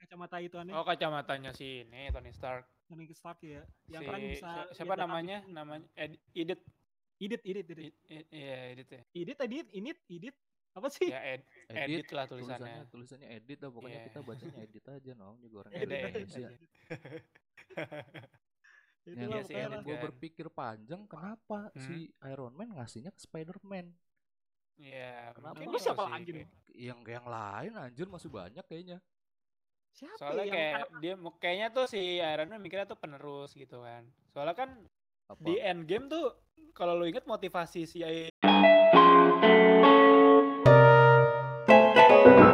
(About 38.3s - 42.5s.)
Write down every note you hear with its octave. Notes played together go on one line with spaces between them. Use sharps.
G2 G#5
E5
F3 C#4 G#4 G#5 C6
F#2 A3
C#4 A4 C#5
C3 A#4 D5 D#5
A3 C5 E5 G#5
B4 E5 A5
B3 G#4 C#5 D#5
C2 C4 B4
B1 G#2 E6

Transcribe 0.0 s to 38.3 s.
Kacamata itu aneh. Oh, kacamatanya si ini Tony Stark. Tony Stark ya. Yang Si- keren bisa siapa namanya? itu. Namanya Ed, Edit. Edit, edit, edit. Ed- Ed- Iya, Edit ya. Edit, edit, edit, edit. Apa sih? Ya, Ed, edit lah tulisannya tulisannya. tulisannya edit lah pokoknya Iya. kita bacanya edit aja no juga orang Edit edit Indonesia. Itu yang Iya sih, edit gue kan. berpikir panjang kenapa Hmm. si Iron Man ngasihnya ke Spider-Man Iya, Kenapa? mungkin ya siapa lagi nih? yang yang lain anjir masih banyak kayaknya Siapa Soalnya yang kayak dia kayaknya tuh si Iron Man mikirnya tuh penerus gitu kan. Soalnya kan apa di Endgame tuh kalau lu inget motivasi si